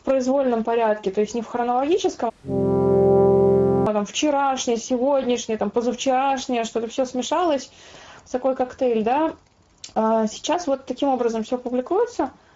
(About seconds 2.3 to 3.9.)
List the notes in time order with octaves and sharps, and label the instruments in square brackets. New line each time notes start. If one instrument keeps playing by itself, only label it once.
[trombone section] F2 C3 G3